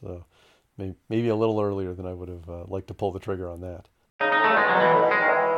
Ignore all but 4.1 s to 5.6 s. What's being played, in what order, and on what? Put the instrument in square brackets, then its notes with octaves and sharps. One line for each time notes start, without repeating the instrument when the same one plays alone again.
[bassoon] C#3 [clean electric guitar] D#4
[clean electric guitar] D#4
[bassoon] A2
[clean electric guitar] A3
[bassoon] C#3
[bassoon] B2 [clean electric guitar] G#3
[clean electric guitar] F#3
[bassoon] B2
[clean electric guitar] E3
[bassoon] A2
B2
[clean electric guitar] G#3
[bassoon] D#3
E3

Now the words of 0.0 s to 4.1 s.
So maybe, maybe a little earlier than I would have uh, liked to pull the trigger on that.